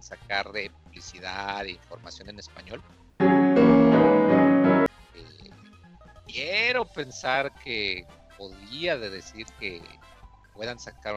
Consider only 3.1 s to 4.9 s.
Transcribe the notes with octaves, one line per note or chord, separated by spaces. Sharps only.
F#3 C#4 G#4 C#5
E3 A#3 C#4
G#3 D#4 G#4 B4
F#3 C#4 G#4 D#5
F#3 C#4 E4 A#4 C#5